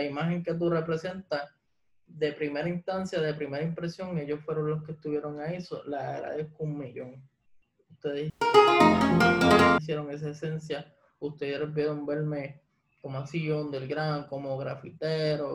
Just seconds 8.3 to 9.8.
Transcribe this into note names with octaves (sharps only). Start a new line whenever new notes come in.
A#4
G#4
F4
F1 D#4
C#4
F3
A#3
F2 A#3
G#3
A#3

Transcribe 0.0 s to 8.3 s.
imagen que tú representas, de primera instancia, de primera impresión, ellos fueron los que estuvieron ahí, so, les agradezco un millón. Ustedes